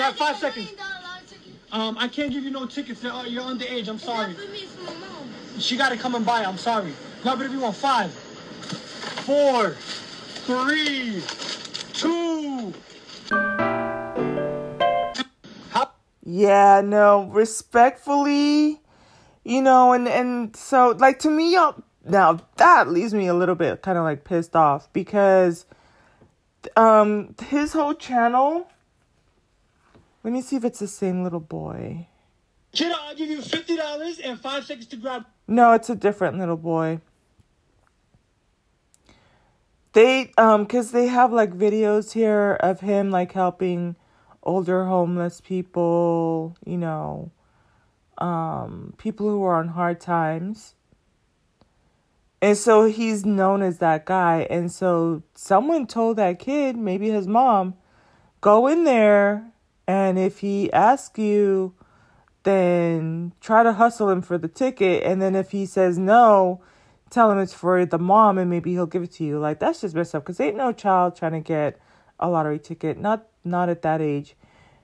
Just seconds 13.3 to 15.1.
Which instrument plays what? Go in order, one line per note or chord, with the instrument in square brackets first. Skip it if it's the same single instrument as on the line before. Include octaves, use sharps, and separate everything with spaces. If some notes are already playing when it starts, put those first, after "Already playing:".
[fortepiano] G#3 D5 [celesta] D6 G6
[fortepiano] A#2 [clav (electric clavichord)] E4 G4
[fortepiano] D3 F#3 B3
[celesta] D5
[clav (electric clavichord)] C5 [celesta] D5 F5 G7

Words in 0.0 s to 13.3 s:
You have five seconds. Um, I can't give you no tickets. You're you're underage. I'm It's sorry. not for me, it's for my mom. She got to come and buy. it. I'm sorry. Grab it if you want. Five, four, three, two.